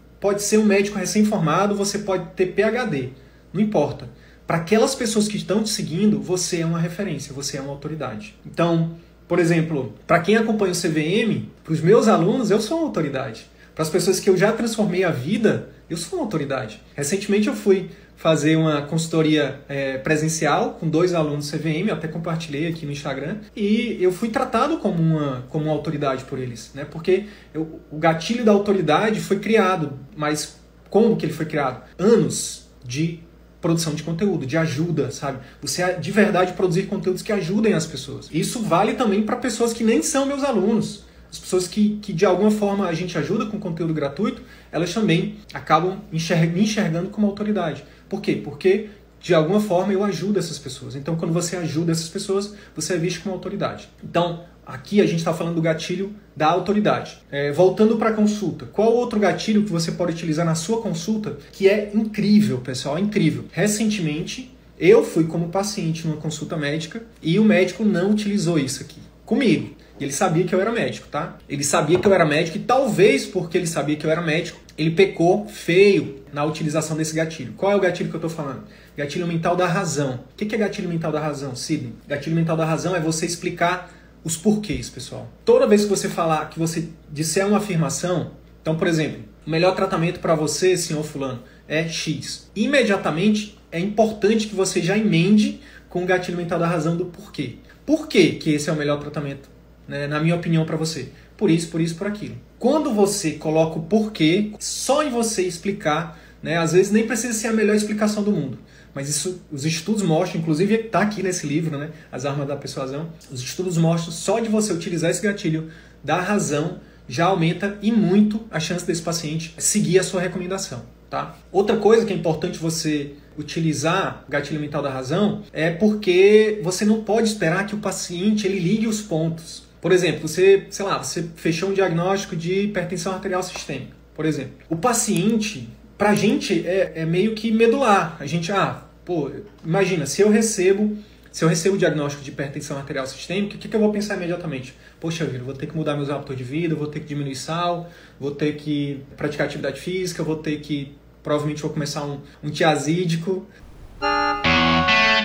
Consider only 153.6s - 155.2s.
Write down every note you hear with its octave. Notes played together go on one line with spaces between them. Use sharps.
D4 G#4 F6
E2 C#5 F#5
A3